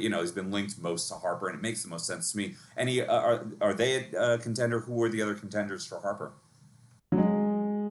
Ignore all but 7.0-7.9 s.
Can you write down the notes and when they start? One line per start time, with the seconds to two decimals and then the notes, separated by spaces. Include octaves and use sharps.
7.12 F#3
7.17 G#3